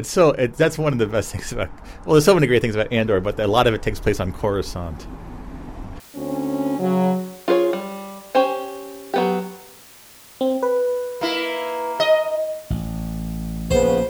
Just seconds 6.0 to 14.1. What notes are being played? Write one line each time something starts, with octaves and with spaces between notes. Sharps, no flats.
D2 C4 C#4
C#3 F#3
F4 G#4 A#4 C#5
G3
C#4 G4 C5 G#5
F#3 B3 G4
C4
B4
A#3 E4
D#5
A1
A#1 C#3 B3 C5